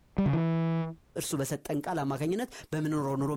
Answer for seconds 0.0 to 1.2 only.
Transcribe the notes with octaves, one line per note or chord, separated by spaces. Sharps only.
G3
C#3
E3